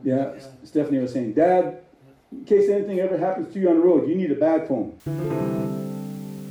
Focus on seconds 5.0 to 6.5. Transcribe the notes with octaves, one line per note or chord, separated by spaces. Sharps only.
D3 E3
F3
A4
C3 E3
G3
C4